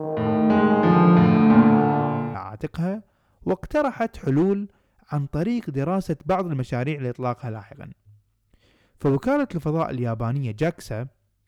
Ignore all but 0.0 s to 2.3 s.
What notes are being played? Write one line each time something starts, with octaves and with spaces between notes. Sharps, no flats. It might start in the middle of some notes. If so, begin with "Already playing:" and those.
Already playing: D#3
A2
G#3
D3 F3
A2
A#2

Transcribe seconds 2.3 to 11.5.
عاتقها واقترحت حلول عن طريق دراسة بعض المشاريع لإطلاقها لاحقا. فوكالة الفضاء اليابانية جاكسا